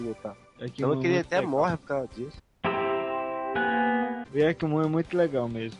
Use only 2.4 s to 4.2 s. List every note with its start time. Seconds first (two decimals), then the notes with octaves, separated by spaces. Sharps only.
2.65 C4 E4 G4 A#5 E6
3.55 A#3 B3 G#5 F#6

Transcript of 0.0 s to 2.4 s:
por lutar. É que Então que ele até legal. morre por causa disso.